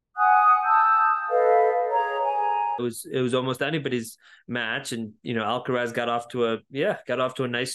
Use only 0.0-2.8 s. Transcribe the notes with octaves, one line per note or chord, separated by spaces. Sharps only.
F#5 G#5 D#6 F#6
A5 D#6 E6 G6
A4 B4 D#5 F5
G#4 C#5 A#5
G#5 A#5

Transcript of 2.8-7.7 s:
was it was almost anybody's match. And you know Alcaraz got off to a yeah got off to a nice